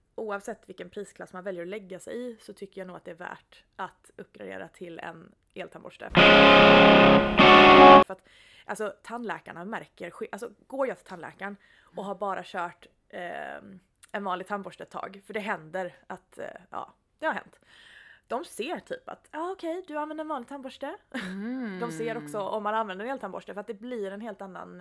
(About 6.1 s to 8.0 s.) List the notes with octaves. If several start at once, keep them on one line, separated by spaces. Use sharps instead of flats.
F3 G#3 C#4
G#3 D4 F#4 C#5
C#4 F#4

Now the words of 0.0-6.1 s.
oavsett vilken prisklass man väljer att lägga sig i så tycker jag nog att det är värt att uppgradera till en eltandborste.